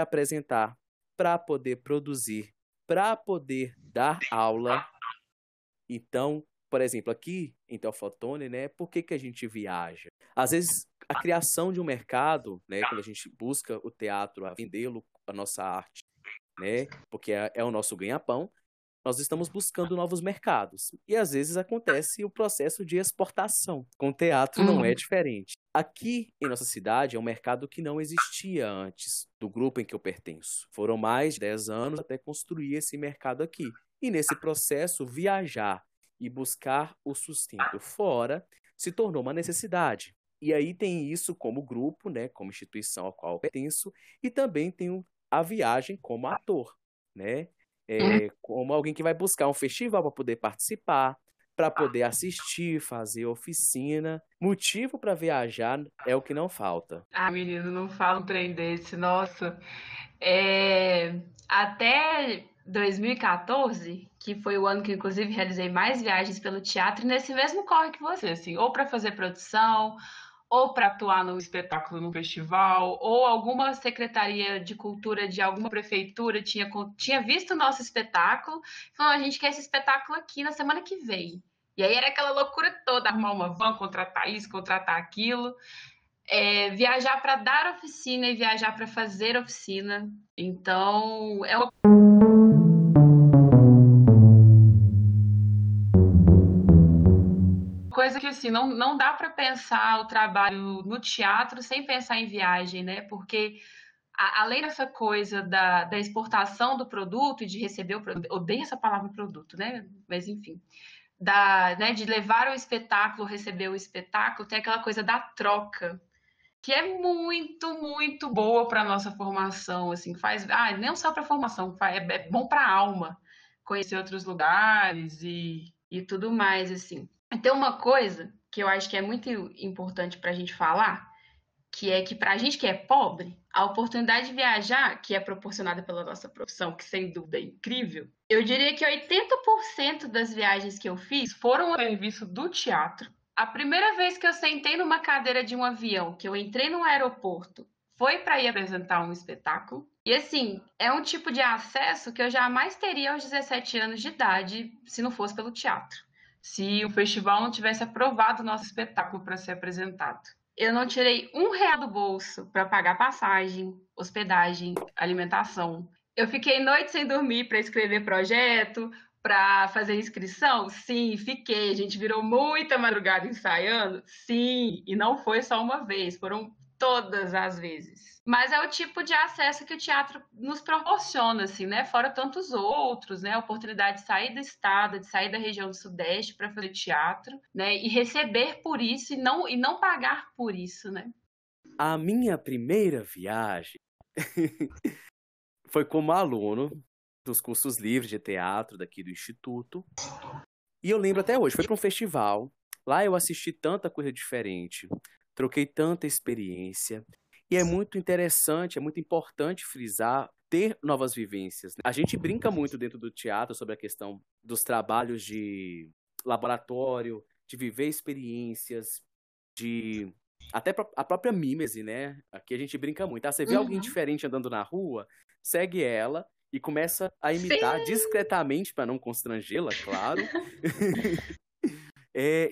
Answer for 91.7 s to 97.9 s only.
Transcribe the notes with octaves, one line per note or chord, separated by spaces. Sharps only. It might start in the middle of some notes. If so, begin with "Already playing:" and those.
G#3
A3
D3
E3
D3
C#3
B2
A2
F#2
G#2
F#2
E2
E2
F#2
E2
F#2